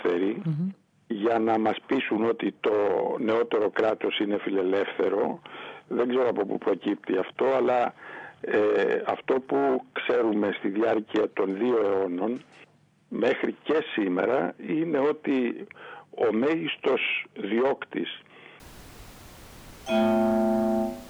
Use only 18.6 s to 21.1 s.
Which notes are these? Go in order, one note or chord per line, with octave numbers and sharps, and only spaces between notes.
A3 B3 F4 C#5 E5 G5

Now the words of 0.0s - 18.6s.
για να μας πείσουν ότι το νεότερο κράτος είναι φιλελεύθερο. Δεν ξέρω από πού προκύπτει αυτό, αλλά ε, αυτό που ξέρουμε στη διάρκεια των δύο αιώνων μέχρι και σήμερα είναι ότι ο μέγιστος διώκτης